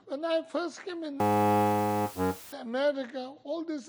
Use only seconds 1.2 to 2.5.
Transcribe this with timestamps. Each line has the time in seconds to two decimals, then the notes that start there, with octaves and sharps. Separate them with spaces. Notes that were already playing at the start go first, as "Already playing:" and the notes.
Already playing: G#2
2.17 F#2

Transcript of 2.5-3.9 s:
America, all these,